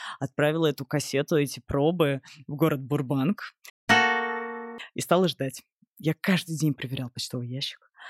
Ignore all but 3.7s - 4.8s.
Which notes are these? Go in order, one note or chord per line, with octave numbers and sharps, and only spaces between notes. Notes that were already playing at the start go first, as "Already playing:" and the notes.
A#3 F#4 A4